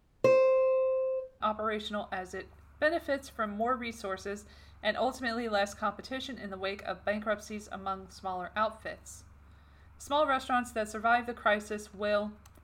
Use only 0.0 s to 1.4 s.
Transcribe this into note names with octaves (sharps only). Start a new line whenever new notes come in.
C5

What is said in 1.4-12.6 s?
operational as it benefits from more resources and ultimately less competition in the wake of bankruptcies among smaller outfits. Small restaurants that survive the crisis will